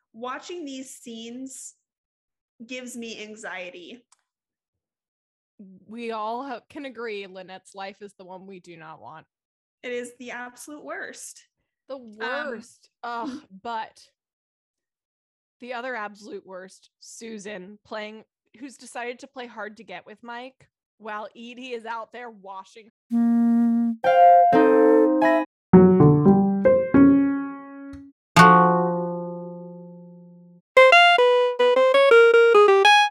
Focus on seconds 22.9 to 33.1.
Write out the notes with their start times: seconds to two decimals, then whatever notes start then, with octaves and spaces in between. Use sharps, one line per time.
23.11 A#3
24.04 C5 F5 G5
24.52 C4 D#4 A4
25.22 E5 G#5 B5 A#6
25.73 F#3
26.00 D3
26.25 G3
26.65 C5
26.94 C#4
28.36 F3 F#4
30.77 C5
30.92 F5
31.18 B4
31.60 B4
31.76 C5
31.94 C#5
32.11 A#4
32.33 A#4
32.54 G#4
32.68 G4
32.85 G#5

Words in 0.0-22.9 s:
watching these scenes gives me anxiety. We all ha- can agree Lynette's life is the one we do not want. It is the absolute worst. The um, worst. Ugh, but the other absolute worst, Susan playing who's decided to play hard to get with Mike while Edie is out there washing